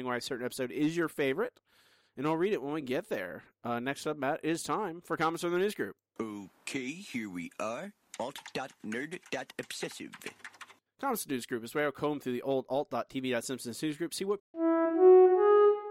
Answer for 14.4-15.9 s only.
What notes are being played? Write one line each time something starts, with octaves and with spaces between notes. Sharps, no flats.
E4
F#4
G#4